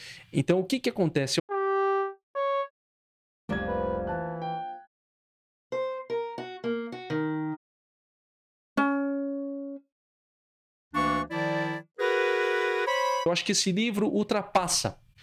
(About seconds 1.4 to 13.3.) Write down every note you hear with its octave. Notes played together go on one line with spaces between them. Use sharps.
G4
C#5
F1 C2 F3 A#3 D4 G#6
B4
E3 A5 F#6
G5
C5
A#4
F#4
A#3
F#4
D#3
C#4
D2 E3 A#3 D4 C#6
D#3 F3 E4 D5
F#4 G#4 A#4 B4
C5 C#5 B5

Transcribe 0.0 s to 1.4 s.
Então, o que, que acontece?